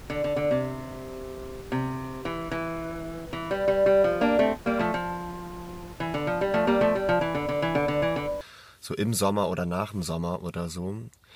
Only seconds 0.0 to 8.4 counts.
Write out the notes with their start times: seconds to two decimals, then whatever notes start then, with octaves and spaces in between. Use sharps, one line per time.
0.10 D3
0.24 D3
0.36 D3
0.51 C3
1.72 C3
2.25 E3
2.51 E3
3.33 E3
3.51 G3
3.68 G3
3.86 G3
4.04 F3
4.21 A#3 D4
4.39 A3 C4
4.66 G3 A#3
4.79 F3 A3
4.94 F3
6.00 E3
6.14 D3
6.27 F3
6.41 G3
6.54 F3 A3
6.67 G3 A#3
6.81 F3 A3
6.95 G3
7.09 F3
7.21 E3
7.35 D3
7.49 D3
7.62 E3
7.75 D3
7.88 D3
8.02 E3
8.16 D3